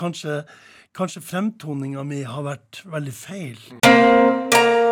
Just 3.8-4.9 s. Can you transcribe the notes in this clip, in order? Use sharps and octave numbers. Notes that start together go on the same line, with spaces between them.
A#3 C4
A#3 A#5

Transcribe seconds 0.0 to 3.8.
Kanskje, kanskje fremtoninga mi har vært veldig feil